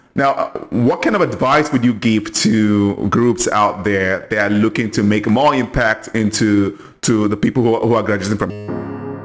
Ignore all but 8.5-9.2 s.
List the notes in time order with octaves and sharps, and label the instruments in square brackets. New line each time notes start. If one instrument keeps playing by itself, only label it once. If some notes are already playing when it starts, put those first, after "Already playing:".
Already playing: [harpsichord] G#2
[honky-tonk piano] E2 C#3 F3 G#3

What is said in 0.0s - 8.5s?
Now, uh, what kind of advice would you give to groups out there that are looking to make more impact into to the people who are, who are graduating from